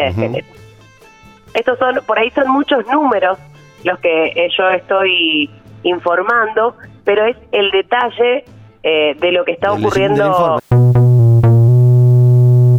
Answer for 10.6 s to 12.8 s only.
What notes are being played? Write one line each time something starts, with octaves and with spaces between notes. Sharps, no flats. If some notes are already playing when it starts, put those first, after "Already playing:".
B2
B2
A#2
A#2
B2